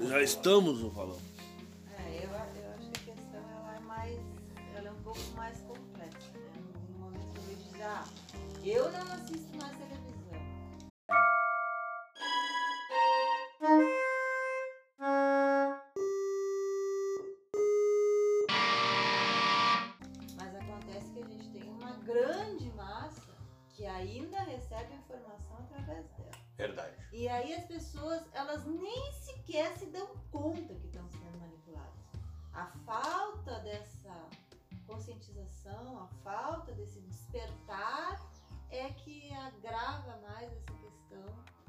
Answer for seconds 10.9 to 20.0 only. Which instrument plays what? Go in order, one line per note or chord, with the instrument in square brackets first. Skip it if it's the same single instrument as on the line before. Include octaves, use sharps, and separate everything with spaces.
[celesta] E5 F5 D6 F6 C#7
[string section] B5 G#6
C5 A#5
[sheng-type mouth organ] D#4
C5
C#4
[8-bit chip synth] G4
G#4
[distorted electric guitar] G3 A#3